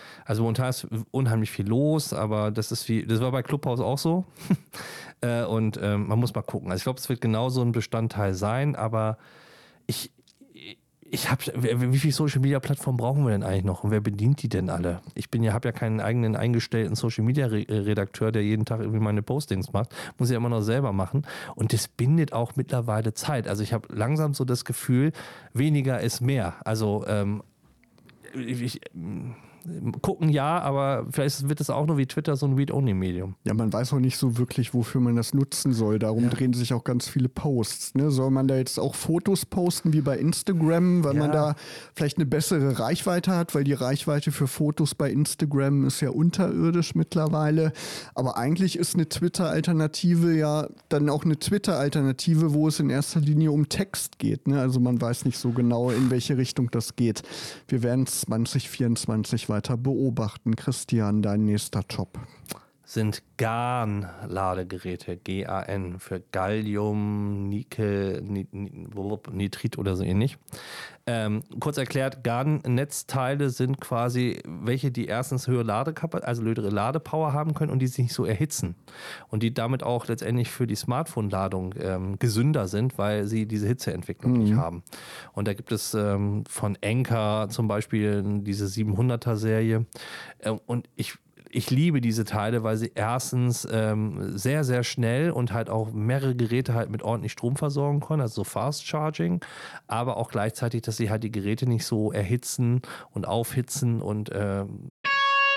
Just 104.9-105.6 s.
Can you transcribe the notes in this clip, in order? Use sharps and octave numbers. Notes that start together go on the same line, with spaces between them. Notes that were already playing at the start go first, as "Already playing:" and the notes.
C#5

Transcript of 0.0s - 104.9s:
Also momentan ist unheimlich viel los, aber das ist wie, das war bei Clubhouse auch so. äh, und ähm, man muss mal gucken. Also ich glaube, es wird genauso ein Bestandteil sein, aber ich, ich habe, wie viele Social Media Plattformen brauchen wir denn eigentlich noch und wer bedient die denn alle? Ich bin ja, habe ja keinen eigenen eingestellten Social Media Redakteur, der jeden Tag irgendwie meine Postings macht, muss ja immer noch selber machen und das bindet auch mittlerweile Zeit. Also ich habe langsam so das Gefühl, weniger ist mehr. Also ähm, ich, gucken ja, aber vielleicht wird es auch nur wie Twitter so ein Read-Only-Medium. Ja, man weiß auch nicht so wirklich, wofür man das nutzen soll. Darum ja. drehen sich auch ganz viele Posts. Ne? Soll man da jetzt auch Fotos posten wie bei Instagram, weil ja. man da vielleicht eine bessere Reichweite hat, weil die Reichweite für Fotos bei Instagram ist ja unterirdisch mittlerweile. Aber eigentlich ist eine Twitter-Alternative ja dann auch eine Twitter-Alternative, wo es in erster Linie um Text geht. Ne? Also man weiß nicht so genau, in welche Richtung das geht. Wir werden 2024 weiter beobachten. Christian, dein nächster Job sind GAN-Ladegeräte, G-A-N, für Gallium, Nickel, Nitrit oder so ähnlich. Ähm, kurz erklärt, GAN-Netzteile sind quasi welche, die erstens höhere Ladekapazität, also höhere Ladepower haben können und die sich nicht so erhitzen. Und die damit auch letztendlich für die Smartphone-Ladung ähm, gesünder sind, weil sie diese Hitzeentwicklung mhm. nicht haben. Und da gibt es ähm, von Anker zum Beispiel diese 700er-Serie. Äh, und ich ich liebe diese Teile, weil sie erstens ähm, sehr, sehr schnell und halt auch mehrere Geräte halt mit ordentlich Strom versorgen können, also so Fast Charging, aber auch gleichzeitig, dass sie halt die Geräte nicht so erhitzen und aufhitzen und äh,